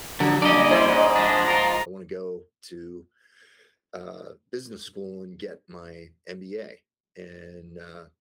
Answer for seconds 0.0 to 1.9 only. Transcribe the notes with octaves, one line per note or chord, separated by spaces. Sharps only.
D3 F3
G3 A#3 C#4 D4 D5 D#5
G#3 E4 C5
G#2
F3 G#3 D4
F4 A#4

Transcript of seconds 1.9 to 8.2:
want to go to uh, business school and get my MBA." And uh,